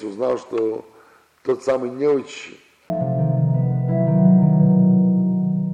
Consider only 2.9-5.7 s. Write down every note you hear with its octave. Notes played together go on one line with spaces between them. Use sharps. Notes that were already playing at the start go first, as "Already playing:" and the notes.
Already playing: F3 A3 D#4
C3
D#3
D#3
B3
B3
F#3 E4
D#3
F#3
D#3
B2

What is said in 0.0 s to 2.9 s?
узнал, что тот самый неуч,